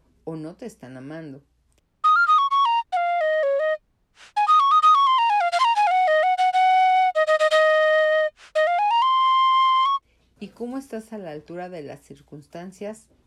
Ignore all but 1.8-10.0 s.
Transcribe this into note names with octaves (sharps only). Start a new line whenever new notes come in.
D#6
F6
D#6
C#6
C#6
A#5
F#5
F5
D#5
C#5
D#5
G#5
D#6
C#6
D#6
D#6
C#6
C6
A#5
G#5
F5
F5
C6
A#5
G#5
F5
F#5
D#5
F#5
F#5
F#5
D#5
D#5
D#5
D#5
D#5
F5
G#5
A#5
C6
C#6